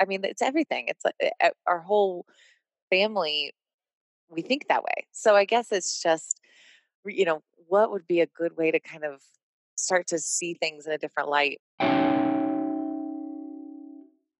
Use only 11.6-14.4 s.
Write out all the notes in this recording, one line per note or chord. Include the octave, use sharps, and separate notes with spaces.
C#4 D#4 F#4 C#5 E5 G5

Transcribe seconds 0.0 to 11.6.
I mean, it's everything. It's like eh, our whole family, we think that way. So I guess it's just you know, what would be a good way to kind of start to see things in a different light?